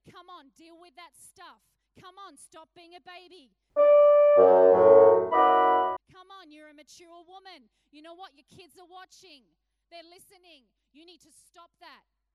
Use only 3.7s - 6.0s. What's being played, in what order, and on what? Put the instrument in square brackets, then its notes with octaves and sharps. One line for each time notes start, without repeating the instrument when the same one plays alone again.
[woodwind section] D5
F#2
F#2 A2 F#3
F#2 E4 D#5 F#5 B5 D6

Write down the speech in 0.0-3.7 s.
Come on, deal with that stuff. Come on, stop being a baby.